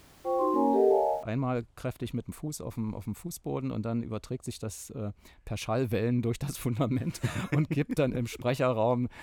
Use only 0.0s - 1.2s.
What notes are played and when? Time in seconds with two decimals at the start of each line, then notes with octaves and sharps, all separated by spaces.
0.24 F4 C5 G5 C#6
0.39 D#4 F#4 C6
0.53 A#3 C#4 A#4 C#5 G#5 A#5
0.73 G4 A4 A#4 D#5 F#5
0.90 A#4 C#5 D#5 F5 G#5 A5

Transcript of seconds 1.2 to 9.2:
einmal kräftig mit dem Fuß auf dem, auf dem Fußboden und dann überträgt sich das äh, per Schallwellen durch das Fundament und gibt dann im Sprecherraum